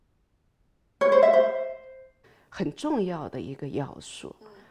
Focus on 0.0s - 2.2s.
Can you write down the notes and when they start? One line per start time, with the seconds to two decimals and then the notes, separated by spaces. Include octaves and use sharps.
1.01 C#5
1.12 C5
1.23 E5
1.33 C5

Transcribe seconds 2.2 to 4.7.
很重要的一个要素。